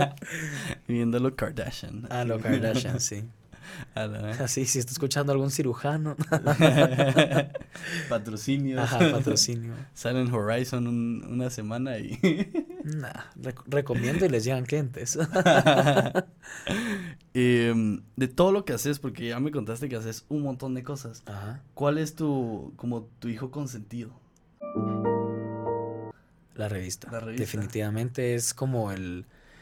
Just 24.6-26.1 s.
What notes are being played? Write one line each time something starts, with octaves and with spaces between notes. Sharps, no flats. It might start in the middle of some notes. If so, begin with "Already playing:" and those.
Already playing: D5 D6
A2 G3
A#4 A#5
A#4 A#5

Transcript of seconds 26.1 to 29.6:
La revista. La revista. Definitivamente es como el.